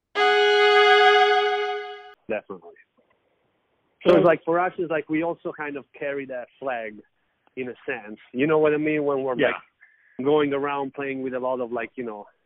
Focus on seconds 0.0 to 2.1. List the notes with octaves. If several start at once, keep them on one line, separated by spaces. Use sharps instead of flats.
G#4 F#5